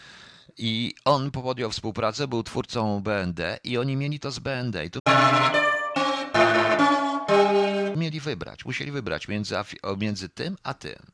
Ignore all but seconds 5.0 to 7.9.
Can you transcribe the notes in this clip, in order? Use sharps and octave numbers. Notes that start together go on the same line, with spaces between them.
B2
D5
C4
G#2
C#4
G3